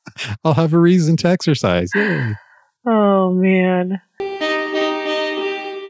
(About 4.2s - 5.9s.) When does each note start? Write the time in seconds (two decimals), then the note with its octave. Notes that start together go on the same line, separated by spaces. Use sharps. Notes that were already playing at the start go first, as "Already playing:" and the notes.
Already playing: G4
4.41 D#4
4.74 D#4 G4
5.06 D#4
5.38 G4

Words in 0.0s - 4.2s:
I'll have a reason to exercise. Oh man.